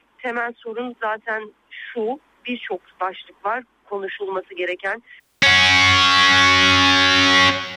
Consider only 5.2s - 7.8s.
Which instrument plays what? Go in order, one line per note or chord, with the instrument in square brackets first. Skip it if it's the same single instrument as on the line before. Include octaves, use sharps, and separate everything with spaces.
[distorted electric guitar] C#4 F#4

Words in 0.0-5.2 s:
Temel sorun zaten şu birçok başlık var konuşulması gereken